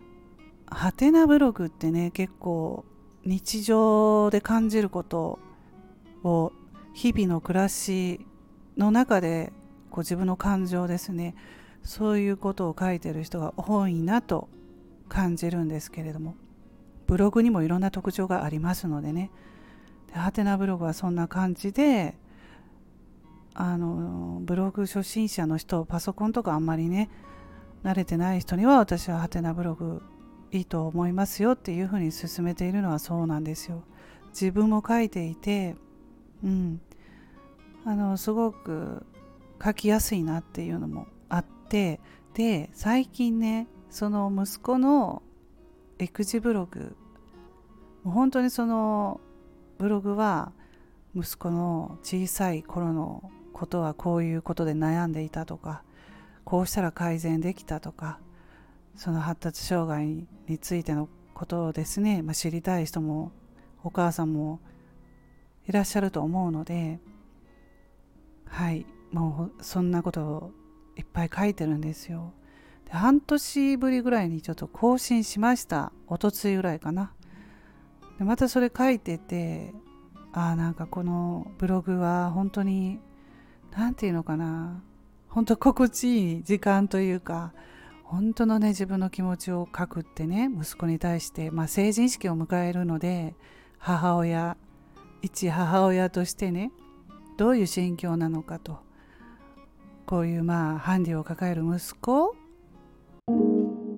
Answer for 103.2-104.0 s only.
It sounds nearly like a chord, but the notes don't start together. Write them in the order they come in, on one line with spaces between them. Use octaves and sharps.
A#3 D#4 G#3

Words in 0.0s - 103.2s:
ハテナブログってね結構日常で感じることを日々の暮らしの中でこう自分の感情ですねそういうことを書いてる人が多いなと感じるんですけれどもブログにもいろんな特徴がありますのでね。でハテナブログはそんな感じであのブログ初心者の人パソコンとかあんまりね慣れてない人には私はハテナブログいいと思いますよっていうふうに進めているのはそうなんですよ。自分も書いていてうん。あのすごく書きやすいなっていうのもあってで最近ねその息子の育児ブログもう本当にそのブログは息子の小さい頃のことはこういうことで悩んでいたとかこうしたら改善できたとかその発達障害についてのことをですね、まあ、知りたい人もお母さんもいらっしゃると思うのではいもうそんなことをいっぱい書いてるんですよ。で半年ぶりぐらいにちょっと更新しましたおとついぐらいかな。でまたそれ書いててああなんかこのブログは本当に何て言うのかな本当心地いい時間というか本当のね自分の気持ちを書くってね息子に対して、まあ、成人式を迎えるので母親一母親としてねどういう心境なのかとこういうまあハンディを抱える息子